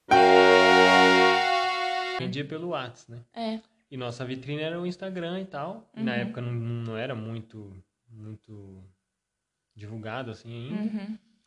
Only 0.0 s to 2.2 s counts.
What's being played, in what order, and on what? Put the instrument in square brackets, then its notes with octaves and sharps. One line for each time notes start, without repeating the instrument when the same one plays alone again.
[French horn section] F#2 [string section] F#4 F5 [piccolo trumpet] A#4 [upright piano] G5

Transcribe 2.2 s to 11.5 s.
vendia pelo Whats, né? É. E nossa vitrine era o Instagram e tal. E na Uhum. época não, não era muito, muito divulgado assim ainda. Uhum.